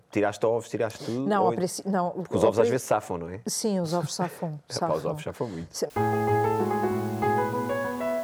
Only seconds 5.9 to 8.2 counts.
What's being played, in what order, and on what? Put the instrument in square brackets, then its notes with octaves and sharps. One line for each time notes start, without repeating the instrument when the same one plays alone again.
[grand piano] A2 G#4
G#4
A2 G#4
A4
G#3 F#4
G#4
F#4
A2
B2 G#4
B4
B3 B4
C#5
B3
E5